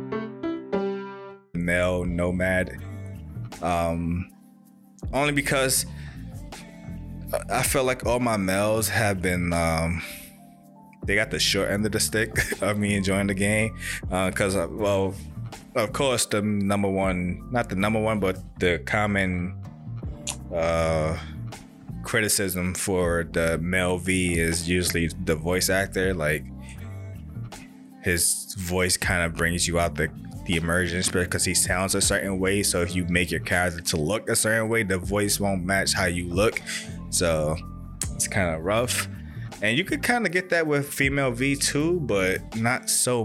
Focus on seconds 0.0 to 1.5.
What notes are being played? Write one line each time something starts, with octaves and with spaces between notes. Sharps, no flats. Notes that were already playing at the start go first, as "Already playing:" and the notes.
Already playing: C3 G3
A3 A4
E4
G3 G4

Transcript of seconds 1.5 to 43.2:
male nomad. Um, only because I feel like all my males have been um, they got the short end of the stick of me enjoying the game because uh, uh, well of course the number one not the number one but the common uh, criticism for the male v is usually the voice actor like his voice kind of brings you out the the immersion because he sounds a certain way so if you make your character to look a certain way the voice won't match how you look. So it's kind of rough and you could kind of get that with female V2, but not so